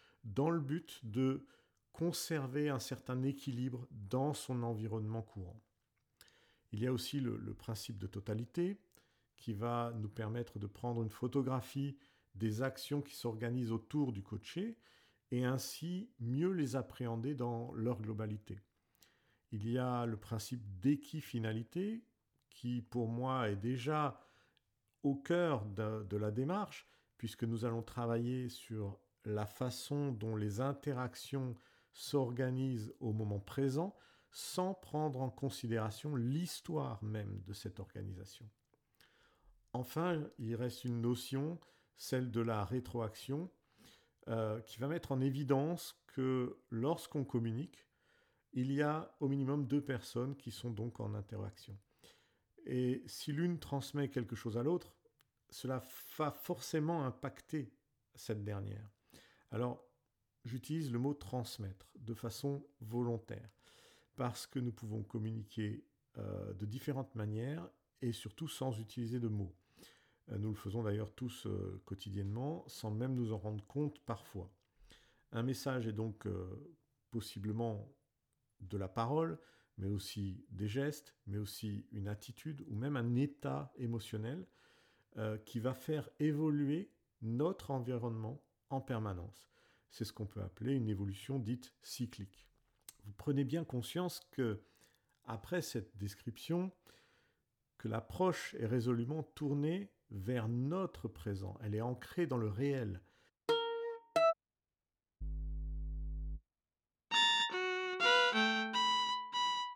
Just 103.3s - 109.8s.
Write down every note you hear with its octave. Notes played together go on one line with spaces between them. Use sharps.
A#4
E5
G#1
A#5 A6
F#4
B4 F5
A3 G5
B5
B5